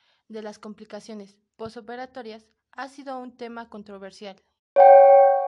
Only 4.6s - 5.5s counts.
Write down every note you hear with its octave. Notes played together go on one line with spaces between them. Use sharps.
C#5 F#5 G5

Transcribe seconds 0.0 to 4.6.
de las complicaciones posoperatorias ha sido un tema controversial